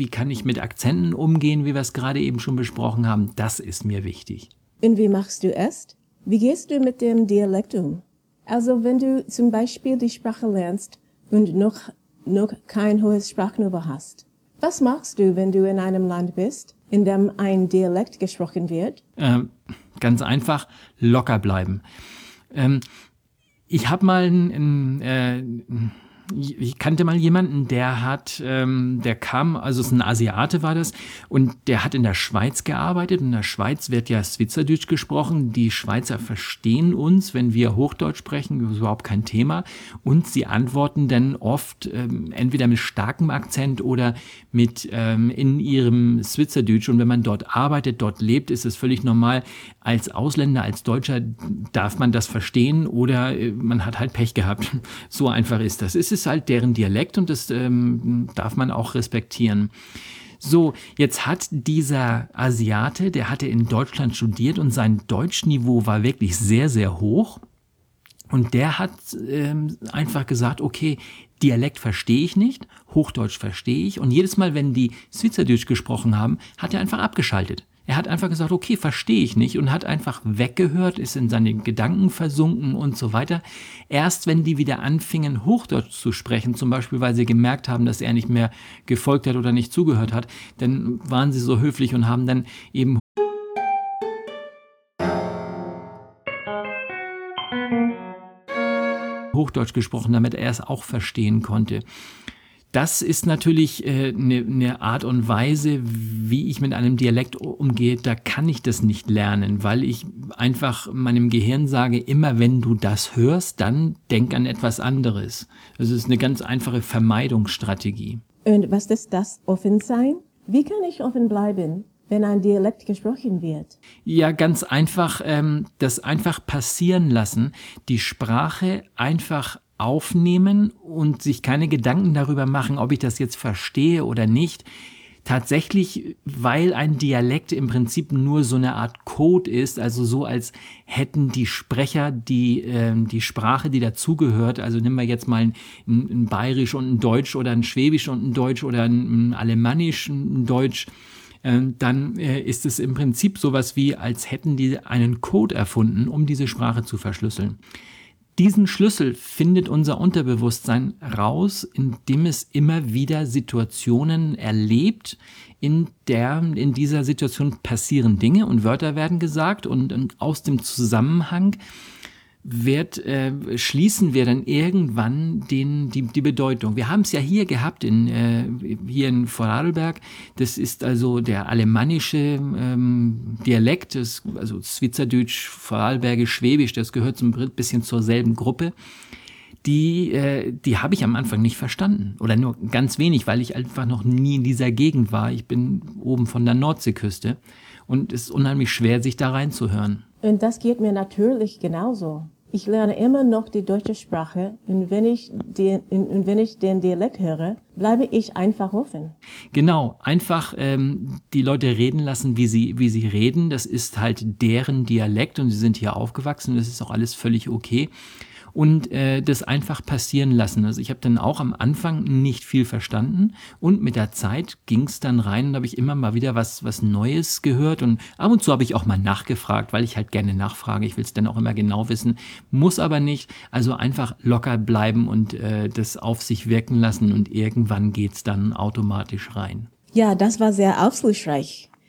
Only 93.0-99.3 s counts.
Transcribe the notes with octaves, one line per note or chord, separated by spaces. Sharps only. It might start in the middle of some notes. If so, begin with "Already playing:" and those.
G#4
G5
A4
D5
F2 A2 C3 F3 F#3 G#3 C4
C#5
G#3
C5
F#4
C6
B3
A#3
F#3
A#3 C#5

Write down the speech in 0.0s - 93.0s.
Wie kann ich mit Akzenten umgehen, wie wir es gerade eben schon besprochen haben? Das ist mir wichtig. Und wie machst du es? Wie gehst du mit dem Dialekt um? Also wenn du zum Beispiel die Sprache lernst, und noch, noch kein hohes Sprachniveau hast. Was machst du, wenn du in einem Land bist, in dem ein Dialekt gesprochen wird? Ähm, ganz einfach, locker bleiben. Ähm, ich habe mal ein, ein, äh, ich kannte mal jemanden, der hat, ähm, der kam, also es ist ein Asiate war das, und der hat in der Schweiz gearbeitet. In der Schweiz wird ja Schweizerdeutsch gesprochen. Die Schweizer verstehen uns, wenn wir Hochdeutsch sprechen, überhaupt kein Thema. Und sie antworten dann oft ähm, entweder mit starkem Akzent oder mit ähm, in ihrem Schweizerdeutsch. Und wenn man dort arbeitet, dort lebt, ist es völlig normal. Als Ausländer, als Deutscher darf man das verstehen oder äh, man hat halt Pech gehabt. So einfach ist das. Es ist halt deren Dialekt und das ähm, darf man auch respektieren. So, jetzt hat dieser Asiate, der hatte in Deutschland studiert und sein Deutschniveau war wirklich sehr, sehr hoch. Und der hat ähm, einfach gesagt, okay, Dialekt verstehe ich nicht, Hochdeutsch verstehe ich. Und jedes Mal, wenn die Schweizerdeutsch gesprochen haben, hat er einfach abgeschaltet. Er hat einfach gesagt, okay, verstehe ich nicht und hat einfach weggehört, ist in seine Gedanken versunken und so weiter. Erst wenn die wieder anfingen, Hochdeutsch zu sprechen, zum Beispiel, weil sie gemerkt haben, dass er nicht mehr gefolgt hat oder nicht zugehört hat, dann waren sie so höflich und haben dann eben